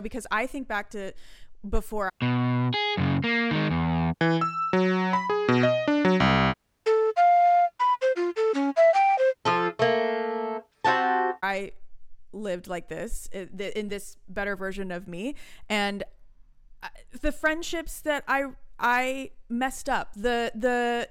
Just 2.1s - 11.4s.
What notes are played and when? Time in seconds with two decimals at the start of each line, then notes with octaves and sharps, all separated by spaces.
2.22 B2
2.74 G#4
2.97 F#2 C#3
3.24 A#3
3.51 D#3 G#3
3.70 E2
4.21 E3
4.41 E6
4.73 F#3
5.13 B5
5.30 G#4
5.48 B2
5.63 D#5
5.88 D4
6.05 F#3
6.20 C2
6.86 A4
7.17 F5
7.80 B5
8.02 C5
8.16 F4
8.36 A4
8.54 C#4
8.77 E5
8.94 G5
9.19 C5
9.45 F3 F4 A4
9.79 A3 A#3
10.85 C4 F#4 G4 A5